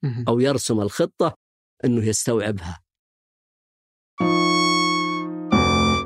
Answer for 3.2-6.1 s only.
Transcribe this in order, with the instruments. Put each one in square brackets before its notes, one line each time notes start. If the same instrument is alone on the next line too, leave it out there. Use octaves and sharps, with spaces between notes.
[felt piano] F3 D#4 [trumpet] C#6
[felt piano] F1 D2 [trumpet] D6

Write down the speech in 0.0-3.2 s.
أو يرسم الخطة إنه يستوعبها.